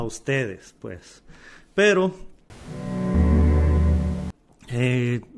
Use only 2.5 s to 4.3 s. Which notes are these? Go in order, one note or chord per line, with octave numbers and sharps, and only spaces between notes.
B2 D3 F#3
D#2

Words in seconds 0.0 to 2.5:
ustedes, pues. Pero